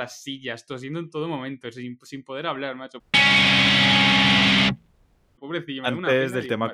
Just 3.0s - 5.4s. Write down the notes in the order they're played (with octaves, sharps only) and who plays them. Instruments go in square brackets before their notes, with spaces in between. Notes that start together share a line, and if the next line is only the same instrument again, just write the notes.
[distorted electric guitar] C2 C#4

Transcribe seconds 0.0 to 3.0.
las sillas, tosiendo en todo momento, sin, sin poder hablar, macho.